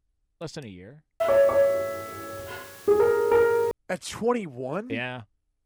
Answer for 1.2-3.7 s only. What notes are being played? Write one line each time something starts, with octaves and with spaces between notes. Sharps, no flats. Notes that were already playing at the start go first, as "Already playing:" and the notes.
Already playing: E5
C#5
C#5
G#4
A#4
A#4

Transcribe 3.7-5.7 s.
At 21, Yeah.